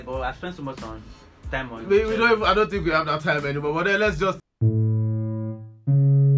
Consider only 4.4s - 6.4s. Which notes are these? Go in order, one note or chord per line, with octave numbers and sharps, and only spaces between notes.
A2
C#3